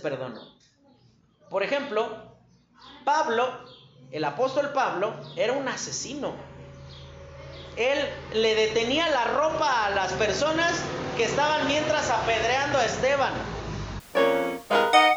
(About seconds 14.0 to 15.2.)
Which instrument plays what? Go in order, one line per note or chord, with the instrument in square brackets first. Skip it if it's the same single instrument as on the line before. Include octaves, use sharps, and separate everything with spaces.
[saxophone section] F2 C#4 [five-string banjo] A#3 C#5 D5
[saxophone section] A2 C3 G#3 [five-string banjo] A#4 B4 F5
[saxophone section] D#4 D#5 [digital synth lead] F#5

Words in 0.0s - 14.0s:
perdonó. Por ejemplo, Pablo, el apóstol Pablo, era un asesino. Él le detenía la ropa a las personas que estaban mientras apedreando a Esteban.